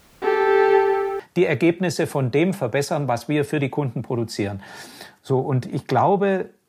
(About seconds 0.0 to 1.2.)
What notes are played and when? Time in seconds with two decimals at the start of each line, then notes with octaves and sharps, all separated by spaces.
0.22 G4 A4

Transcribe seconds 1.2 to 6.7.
die Ergebnisse von dem verbessern, was wir für die Kunden produzieren. So, und ich glaube,